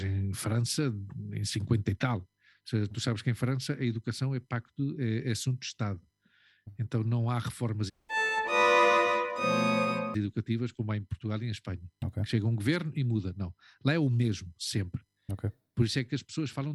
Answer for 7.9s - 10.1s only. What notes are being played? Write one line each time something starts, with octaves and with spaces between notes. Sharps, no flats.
A4 A5
F4 B4 D5 D#6 A#6
B2 F3 A3 C5 C#5 D#6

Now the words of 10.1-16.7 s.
educativas como há em Portugal e em Espanha. Okay. Chega um governo e muda. Não. Lá é o mesmo, sempre. Okay. Por isso é que as pessoas falam